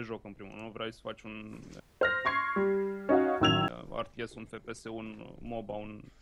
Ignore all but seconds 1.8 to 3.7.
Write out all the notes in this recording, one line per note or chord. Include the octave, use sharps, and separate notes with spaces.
C5 F6 A#6
C6 C#6 G#6 C7
G3
C#4 D#4 F#4 F5
A1 D#3 F#3 E6 G#6 F7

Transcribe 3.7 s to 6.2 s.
uh, RTS, un FPS, un MOBA, un